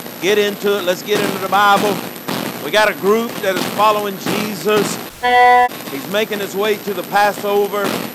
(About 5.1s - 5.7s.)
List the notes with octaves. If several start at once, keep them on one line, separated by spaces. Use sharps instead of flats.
B3